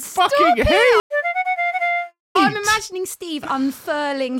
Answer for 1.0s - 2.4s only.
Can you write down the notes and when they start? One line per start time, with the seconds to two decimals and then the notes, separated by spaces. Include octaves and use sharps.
1.11 D5
1.23 F5
1.34 F#5
1.45 F#5
1.57 F5
1.73 F#5
1.80 F5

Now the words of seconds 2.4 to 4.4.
I'm imagining Steve unfurling